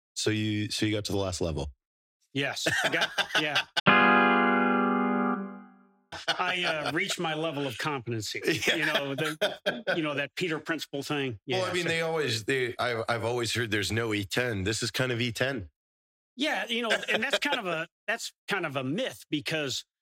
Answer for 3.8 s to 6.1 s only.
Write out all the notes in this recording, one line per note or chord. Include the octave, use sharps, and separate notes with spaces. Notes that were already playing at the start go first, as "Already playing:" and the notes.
G3 B3 F4 G#4